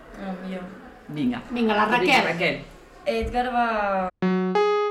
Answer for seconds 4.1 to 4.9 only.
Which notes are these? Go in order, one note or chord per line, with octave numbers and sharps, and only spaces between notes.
F#3
G#4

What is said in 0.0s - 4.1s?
Um, jo. Vinga. Vinga, la Raquel. Vinga, Raquel. Edgar va,